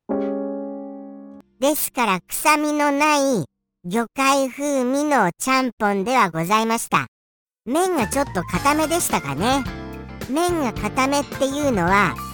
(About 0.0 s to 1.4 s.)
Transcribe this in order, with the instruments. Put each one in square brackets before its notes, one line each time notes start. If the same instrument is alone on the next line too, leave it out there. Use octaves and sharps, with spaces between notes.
[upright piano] G#3 C#4 G4